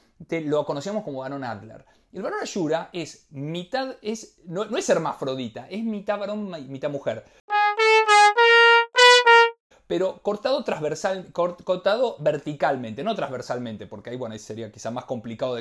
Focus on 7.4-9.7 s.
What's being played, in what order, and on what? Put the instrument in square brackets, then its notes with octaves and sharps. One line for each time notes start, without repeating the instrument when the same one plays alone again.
[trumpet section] G#4
A4
G#4
A#4
B4
A#4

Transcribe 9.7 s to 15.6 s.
pero cortado transversal, cortado verticalmente, no transversalmente, porque ahí, bueno, sería quizá más complicado de